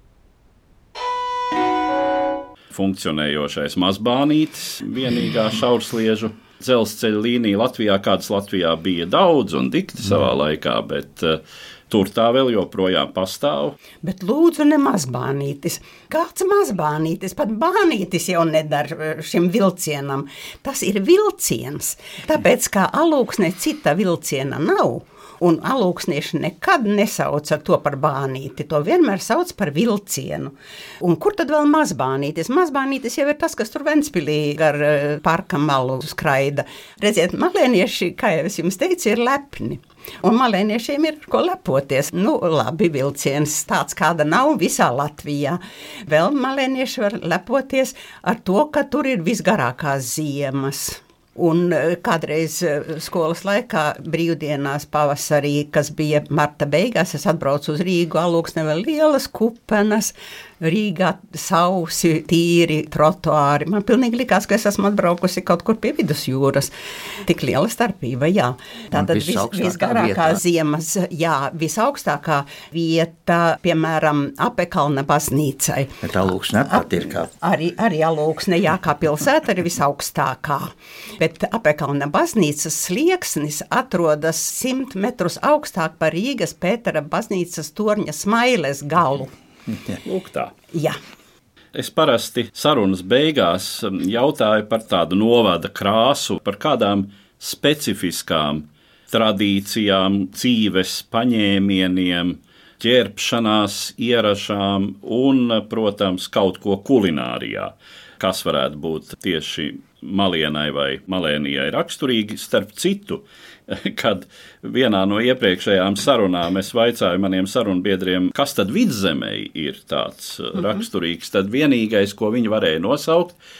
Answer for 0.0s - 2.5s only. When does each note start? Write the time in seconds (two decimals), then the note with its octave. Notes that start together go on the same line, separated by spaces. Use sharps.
0.95 B4
1.52 D#4 F#4 F#5
1.88 C#4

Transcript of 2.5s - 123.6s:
funkcionējošais mazbānītis, vienīgā šaursliežu dzelzceļa līnija Latvijā, kādas Latvijā bija daudz un dikti savā laikā, bet uh, Tur tā vēl joprojām pastāv. Bet lūdzu, ne mazbānītis. Kāds mazbānītis, pat bānītis jau nedara šim vilcienam. Tas ir vilciens. Tāpēc kā alūksne cita vilciena nav. Un alūksnieši nekad nesauca to par bānīti. To vienmēr sauc par vilcienu. Un kur tad vēl mazbānītis? Mazbānītis jau ir tas, kas tur Ventspilī gar uh, parka malu skraida. Redziet, malēnieši, kā jau es jums teicu, ir lepni. Un malēniešiem ir ko lepoties. Nu, labi, vilciens tāds, kāda nav visā Latvijā. Vēl malēnieši var lepoties ar to, ka tur ir visgarākās ziemas. Un e, kādreiz e, skolas laikā, brīvdienās, pavasarī, kas bija marta beigās, es atbraucu uz Rīgu, alūksne vēl lielas kupenas, Rīgā sausi, tīri trotuāri. Man pilnīgi likās, ka es esmu atbraukusi kaut kur pie vidusjūras. Tik liela starpība, jā. Tātad vis, visgarākā vietā. ziemas, jā, visaugstākā vieta, piemēram, Apekalna baznīcai. Bet alūksne pat ir kā. Arī, arī alūksne, jā, kā pilsēta ir visaugstākā. Bet Apekalna baznīcas slieksnis atrodas simt metrus augstāk par Rīgas Pētera baznīcas torņa smailes galu. Lūk tā. Jā. Es parasti sarunas beigās um, jautāju par tādu novada krāsu, par kādām specifiskām tradīcijām, dzīves paņēmieniem, ķērpšanās ierašām un, protams, kaut ko kulinārijā, kas varētu būt tieši malienai vai malēnijai raksturīgi. Starp citu, kad vienā no iepriekšējām sarunām es vaicāju maniem sarunbiedriem, kas tad vidzemē ir tāds mm -hmm. raksturīgs, tad vienīgais, ko viņi varēja nosaukt,